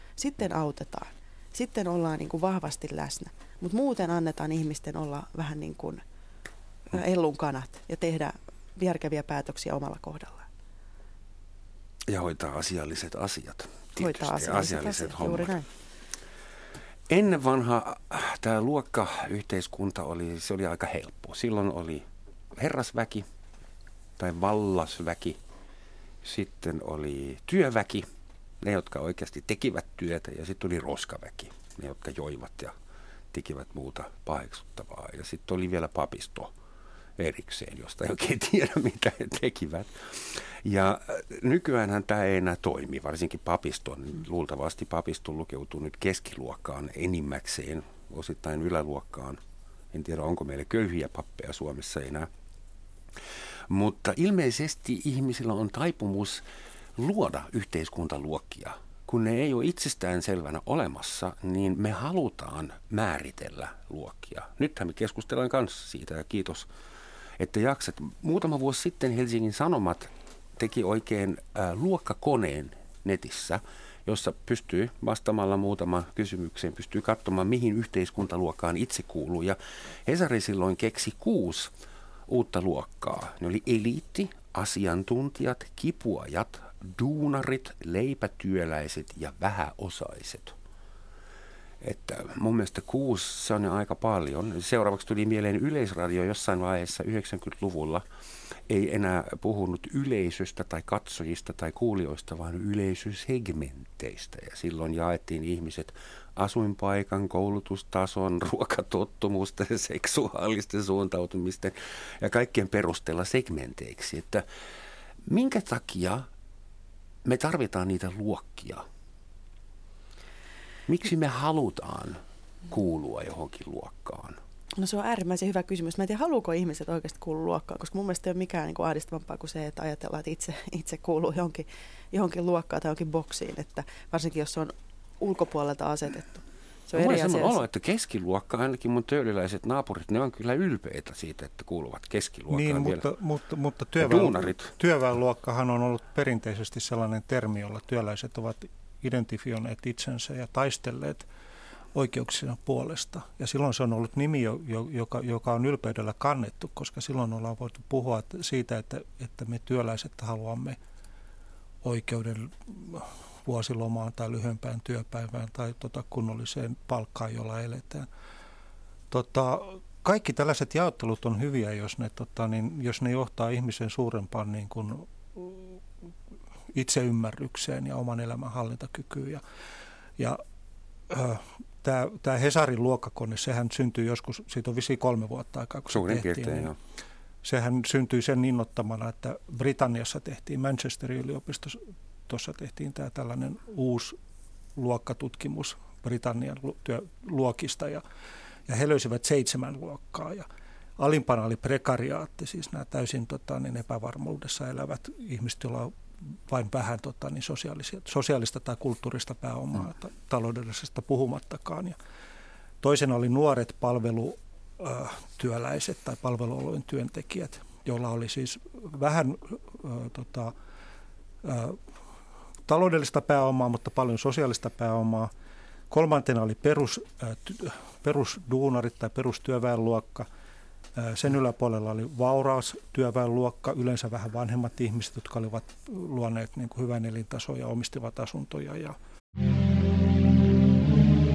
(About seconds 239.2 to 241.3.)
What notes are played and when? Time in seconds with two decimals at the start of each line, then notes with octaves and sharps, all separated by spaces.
239.33 F2 C3 G3
240.75 D#2 D3 G#3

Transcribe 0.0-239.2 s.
sitten autetaan, sitten ollaan niin kuin vahvasti läsnä. Mutta muuten annetaan ihmisten olla vähän niin kuin ellun kanat ja tehdä järkeviä päätöksiä omalla kohdallaan. Ja hoitaa asialliset asiat. Tietysti, Hoitaa asialliset, asialliset asiat, hommat. juuri näin. Ennen vanha tämä luokkayhteiskunta oli, se oli aika helppo. Silloin oli herrasväki tai vallasväki, sitten oli työväki, ne jotka oikeasti tekivät työtä ja sitten oli roskaväki, ne jotka joivat ja tekivät muuta paheksuttavaa. Ja sitten oli vielä papisto erikseen, josta ei oikein tiedä mitä he tekivät. Ja äh, nykyäänhän tämä ei enää toimi, varsinkin papisto. Niin luultavasti papisto lukeutuu nyt keskiluokkaan enimmäkseen, osittain yläluokkaan. En tiedä, onko meillä köyhiä pappeja Suomessa enää. Mutta ilmeisesti ihmisillä on taipumus luoda yhteiskuntaluokkia. Kun ne ei ole itsestään selvänä olemassa, niin me halutaan määritellä luokkia. Nythän me keskustellaan kanssa siitä ja kiitos, että jaksat. Muutama vuosi sitten Helsingin Sanomat teki oikein äh, luokkakoneen netissä, jossa pystyy vastaamalla muutama kysymykseen, pystyy katsomaan, mihin yhteiskuntaluokkaan itse kuuluu. Ja Hesari silloin keksi kuusi uutta luokkaa. Ne oli eliitti, asiantuntijat, kipuajat, duunarit, leipätyöläiset ja vähäosaiset. Että mun mielestä kuusi, se on aika paljon. Seuraavaksi tuli mieleen Yleisradio jossain vaiheessa 90-luvulla. Ei enää puhunut yleisöstä tai katsojista tai kuulijoista, vaan yleisösegmenteistä. Ja silloin jaettiin ihmiset asuinpaikan, koulutustason, ruokatottumusten, seksuaalisten suuntautumisten ja kaikkien perusteella segmenteiksi. Että minkä takia me tarvitaan niitä luokkia? Miksi me halutaan kuulua johonkin luokkaan? No se on äärimmäisen hyvä kysymys. Mä en tiedä, haluuko ihmiset oikeasti kuulua luokkaan, koska mun mielestä ei ole mikään niin kuin ahdistavampaa kuin se, että ajatellaan, että itse, itse kuuluu johonkin, johonkin luokkaan tai johonkin boksiin, että varsinkin jos se on ulkopuolelta asetettu. Se on Mulla eri on asia. sellainen olo, että keskiluokka, ainakin mun töölliläiset naapurit, ne on kyllä ylpeitä siitä, että kuuluvat keskiluokkaan Niin, vielä. mutta, mutta, mutta työväen, työväenluokkahan on ollut perinteisesti sellainen termi, jolla työläiset ovat identifioineet itsensä ja taistelleet oikeuksien puolesta. Ja silloin se on ollut nimi, jo- jo- joka, joka on ylpeydellä kannettu, koska silloin ollaan voitu puhua siitä, että, että me työläiset haluamme oikeuden vuosilomaan tai lyhyempään työpäivään tai tota kunnolliseen palkkaan, jolla eletään. Tota, kaikki tällaiset jaottelut on hyviä, jos ne, tota, niin, jos ne johtaa ihmisen suurempaan niin kuin, itseymmärrykseen ja oman elämän hallintakykyyn. Ja, ja äh, tämä, tämä Hesarin luokkakone, sehän syntyi joskus, siitä on visiin kolme vuotta aikaa, kun Suurin se tehtiin. piirtein, niin joo. Sehän syntyi sen innottamana, että Britanniassa tehtiin, Manchesterin yliopistossa tuossa tehtiin tämä tällainen uusi luokkatutkimus Britannian työ, luokista ja, ja he löysivät seitsemän luokkaa ja alimpana oli prekariaatti, siis nämä täysin tota, niin epävarmuudessa elävät ihmiset, joilla on vain vähän tota, niin sosiaalisia, sosiaalista tai kulttuurista pääomaa, mm. taloudellisesta puhumattakaan. Ja toisena oli nuoret palvelutyöläiset tai palveluolojen työntekijät, joilla oli siis vähän äh, tota, äh, taloudellista pääomaa, mutta paljon sosiaalista pääomaa. Kolmantena oli perus, ty, perusduunarit tai perustyöväenluokka. Sen yläpuolella oli vauraus työväenluokka, yleensä vähän vanhemmat ihmiset, jotka olivat luoneet niin kuin hyvän elintason ja omistivat asuntoja, ja,